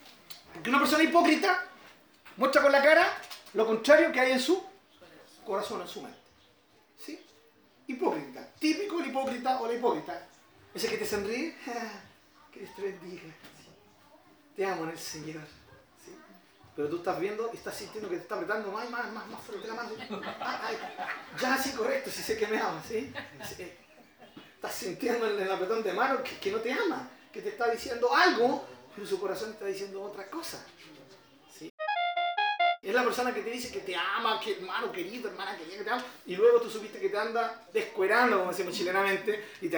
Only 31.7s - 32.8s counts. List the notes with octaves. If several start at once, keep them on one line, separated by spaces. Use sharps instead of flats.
D#5
G#5
F5
F5
G#5
F5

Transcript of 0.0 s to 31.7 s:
Porque una persona hipócrita muestra con la cara lo contrario que hay en su corazón, en su mente. ¿Sí? Hipócrita. Típico el hipócrita o la hipócrita. Ese que te sonríe, que Dios te bendiga. Te amo en el Señor. ¿Sí? Pero tú estás viendo y estás sintiendo que te está apretando más, más, más, más fuerte. Ah, ay, ya, sí, correcto, si sé que me ama, ¿sí? Sí. Estás sintiendo en el apretón de mano que, que no te ama, que te está diciendo algo, pero su corazón está diciendo otra cosa. ¿Sí?